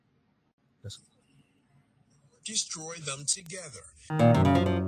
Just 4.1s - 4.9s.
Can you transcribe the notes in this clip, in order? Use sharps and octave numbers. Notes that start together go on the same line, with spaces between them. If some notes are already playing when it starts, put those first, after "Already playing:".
Already playing: D#3
A#2
F#2 C3
C#3
F3
F3